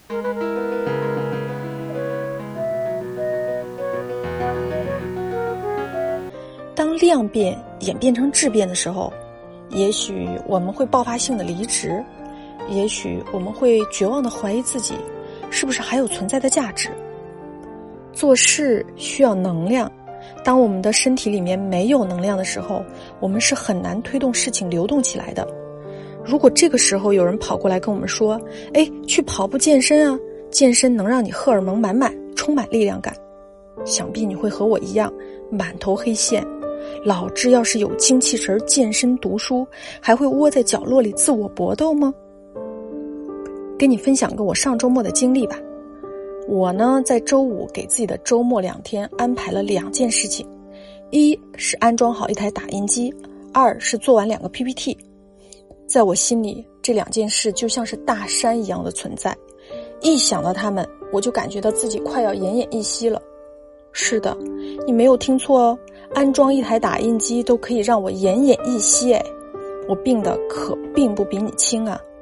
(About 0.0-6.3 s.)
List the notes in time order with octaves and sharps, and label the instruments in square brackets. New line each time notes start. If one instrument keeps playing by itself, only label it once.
[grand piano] G#3 [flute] A#4
[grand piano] G#3 [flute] B4
[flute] A#4
[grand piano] E4
B3
B3
C#3
G#3
C#3
C#3
B3
E4
E4
[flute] D#5
[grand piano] B3 [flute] C#5
[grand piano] B3
B3
G#3
[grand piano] B2 [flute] E5
[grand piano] B2
F#3
B2
[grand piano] B3 [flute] D#5
[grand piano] F#3
B3
F#3
[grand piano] B3 [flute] C#5
[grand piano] B2
B3
E2
[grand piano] B2 [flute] F#5
[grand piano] F#3
[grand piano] F#3 [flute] D#5
[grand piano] B2 [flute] C#5
[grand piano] F#3
F#4
[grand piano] F#4 [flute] A#4
[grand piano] F#4
[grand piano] F#3 [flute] G#4
[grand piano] C#4
[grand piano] F#4 [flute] E5
[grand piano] F#3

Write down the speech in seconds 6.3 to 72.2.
当量变演变成质变的时候，也许我们会爆发性的离职。也许我们会绝望的怀疑自己，是不是还有存在的价值？做事需要能量，当我们的身体里面没有能量的时候，我们是很难推动事情流动起来的。如果这个时候有人跑过来跟我们说：“哎，去跑步健身啊，健身能让你荷尔蒙满满，充满力量感。”想必你会和我一样满头黑线。老子要是有精气神健身读书，还会窝在角落里自我搏斗吗？跟你分享个我上周末的经历吧。我呢，在周五给自己的周末两天安排了两件事情：一是安装好一台打印机，二是做完两个 PPT。在我心里，这两件事就像是大山一样的存在，一想到他们，我就感觉到自己快要奄奄一息了。是的，你没有听错哦，安装一台打印机都可以让我奄奄一息哎，我病的可并不比你轻啊。